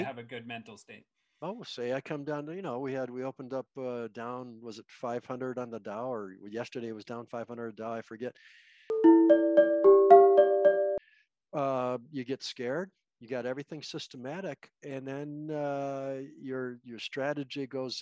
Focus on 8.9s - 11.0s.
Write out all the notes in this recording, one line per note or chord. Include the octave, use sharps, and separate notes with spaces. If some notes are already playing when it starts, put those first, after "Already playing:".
Already playing: A4
E4
D5
D5
G4
G4 F5
D5
D5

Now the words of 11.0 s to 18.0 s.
Uh, you get scared, you got everything systematic and then uh, your, your strategy goes